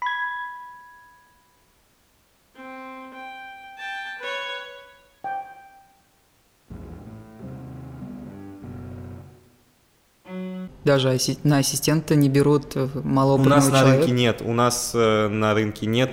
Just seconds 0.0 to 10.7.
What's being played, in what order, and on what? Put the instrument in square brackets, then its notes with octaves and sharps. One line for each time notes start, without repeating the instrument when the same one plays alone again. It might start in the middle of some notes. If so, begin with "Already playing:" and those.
[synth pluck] B5 G#6
[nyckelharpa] C4
G5
G5 A5
B4 C#5
[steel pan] G5
[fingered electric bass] A#1 E2 G#2
A2
D#2 C3 G3
C#2 G3 B3
G2
F#1 B2
[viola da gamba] F#3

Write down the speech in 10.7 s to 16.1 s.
даже на ассистента не берут э, У малоопытного нас на человека. рынке нет, у нас э, на рынке нет.